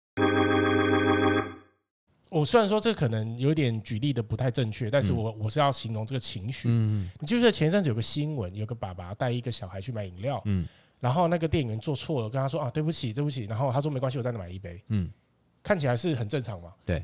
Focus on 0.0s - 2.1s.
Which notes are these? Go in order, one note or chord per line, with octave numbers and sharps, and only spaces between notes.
G2 C4 D#4 G4 G#4 C#6